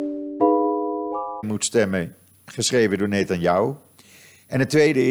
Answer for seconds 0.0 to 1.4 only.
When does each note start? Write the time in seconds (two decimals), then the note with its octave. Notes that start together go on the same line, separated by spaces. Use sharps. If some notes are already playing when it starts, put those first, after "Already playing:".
Already playing: D4 G4 D5
0.40 D#4 G#4 B4 F5 B5
1.11 C5 F5 G#5 B5 D6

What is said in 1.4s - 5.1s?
moet stemmen, geschreven door Netanyahu. En het tweede